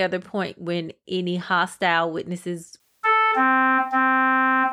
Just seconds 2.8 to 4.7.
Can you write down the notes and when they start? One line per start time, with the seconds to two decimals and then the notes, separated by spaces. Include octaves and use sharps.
3.04 A4
3.35 C4
3.92 C4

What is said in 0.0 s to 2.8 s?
other point when any hostile witnesses